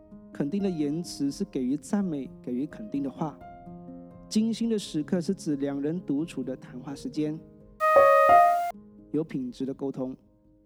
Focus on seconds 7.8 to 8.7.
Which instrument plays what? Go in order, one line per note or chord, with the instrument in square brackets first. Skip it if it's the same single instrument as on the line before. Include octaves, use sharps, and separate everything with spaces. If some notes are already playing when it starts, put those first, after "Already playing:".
Already playing: [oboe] D#5
[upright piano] C#5
F5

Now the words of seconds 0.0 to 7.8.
肯定的言辞是给予赞美、给予肯定的话。精心的时刻是指两人独处的谈话时间，